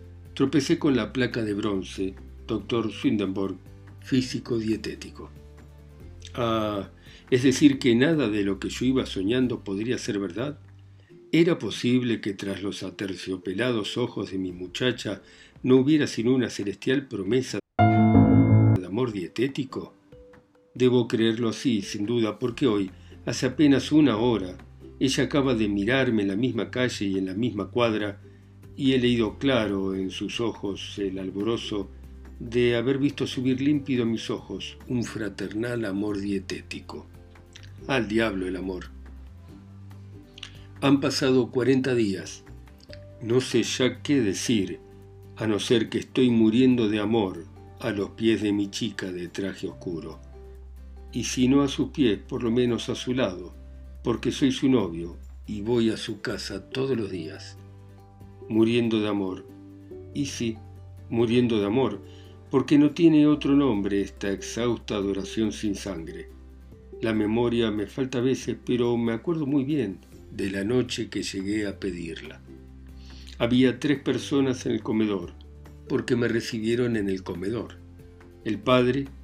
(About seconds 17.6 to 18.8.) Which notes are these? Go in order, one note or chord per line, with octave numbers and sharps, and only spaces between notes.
A2 F5
A3
A1
A1
A2